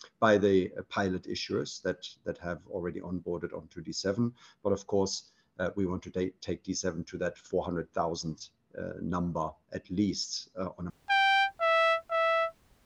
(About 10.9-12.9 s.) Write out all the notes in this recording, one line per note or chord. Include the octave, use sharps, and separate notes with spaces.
G5
E5
E5